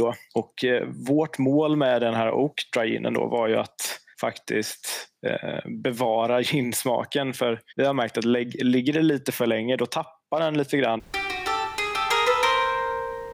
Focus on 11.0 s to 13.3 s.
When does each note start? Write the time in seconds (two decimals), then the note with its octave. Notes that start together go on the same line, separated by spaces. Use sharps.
11.14 G4
11.30 F#4
11.46 G4 A4
11.78 G#4
11.95 G4 A4
12.10 G#4 A#4
12.26 A4 B4
12.43 A#4 C5